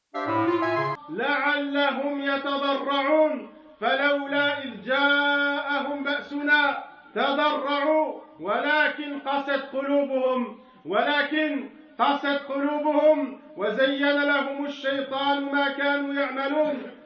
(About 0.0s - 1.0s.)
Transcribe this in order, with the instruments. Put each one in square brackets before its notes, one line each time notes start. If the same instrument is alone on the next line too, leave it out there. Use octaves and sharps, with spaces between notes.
[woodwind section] D4 G4 C5 D5 E5 F5
A2
F4
E5 G#5
C#3 C6